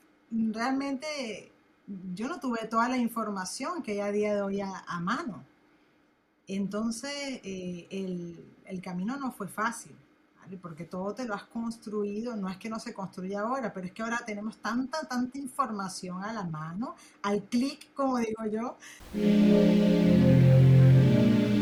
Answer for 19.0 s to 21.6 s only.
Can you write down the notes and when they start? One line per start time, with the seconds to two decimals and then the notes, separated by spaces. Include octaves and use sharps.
19.10 F3 G#3 D4
20.00 F2 C3 F3
20.89 A#2 G#3 D4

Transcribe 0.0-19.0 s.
realmente yo no tuve toda la información que hay a día de hoy a mano. Entonces, eh, el, camino no fue fácil, porque todo te lo has construido, no es que no se construya ahora, pero es que ahora tenemos tanta, tanta información a la mano, al clic, como digo yo,